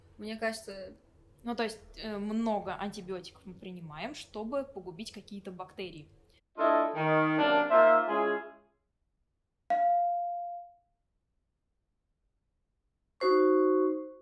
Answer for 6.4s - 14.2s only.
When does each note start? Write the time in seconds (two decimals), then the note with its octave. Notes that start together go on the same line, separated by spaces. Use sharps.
6.57 A3 D4 E4 F4 A4 D#5
6.95 D#3
7.38 F#2 C3 A#3 D4 A5
7.70 A#3 D#4 F4 C5 E5
8.07 G#3 C#4 E4 F4 G#4
9.70 F5
13.20 D#4 F#4 C5 C#6